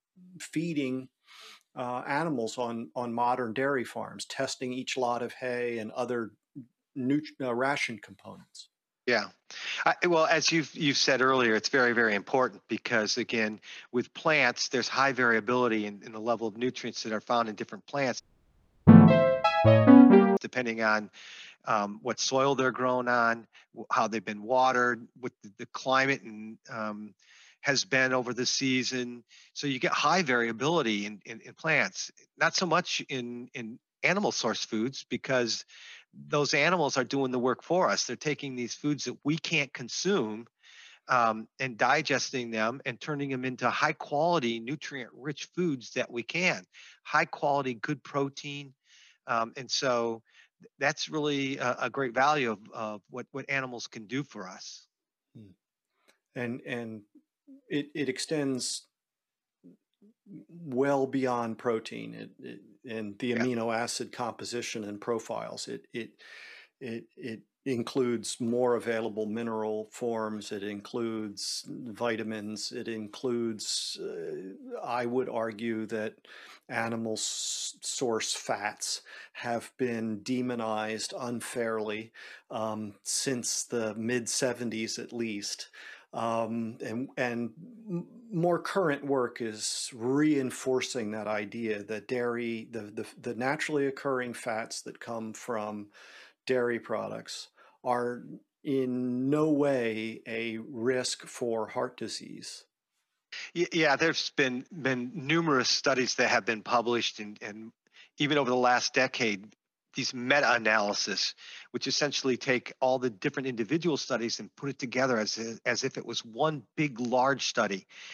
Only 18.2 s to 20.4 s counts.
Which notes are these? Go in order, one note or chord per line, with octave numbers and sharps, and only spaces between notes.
G#2 D3 E3 F3 A3 B3
C5 E5
E5 G#5 E6
A2 C#5 D#5
B3 C#4
G3 A#3 G4